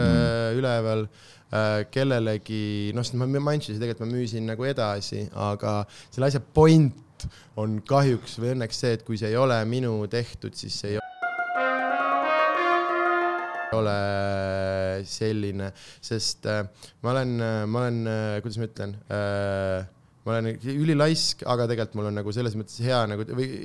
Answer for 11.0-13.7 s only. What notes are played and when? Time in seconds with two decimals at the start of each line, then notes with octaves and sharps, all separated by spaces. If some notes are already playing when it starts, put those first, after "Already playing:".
Already playing: F#5
11.22 F5
11.38 F5
11.55 C4 D#5
11.79 F#5
11.89 C#4 F5
12.00 D#5
12.12 C#5
12.22 D#4 C5
12.39 C#5
12.55 F4 C#5
12.71 D#5
12.88 F4 D#5
13.05 F5
13.21 A5
13.38 A5
13.55 A5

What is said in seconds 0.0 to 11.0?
äh, üleval äh, kellelegi, noh, sest ma mainisin, tegelikult ma müüsin nagu edasi, aga selle asja point on kahjuks või õnneks see, et kui see ei ole minu tehtud, siis see ei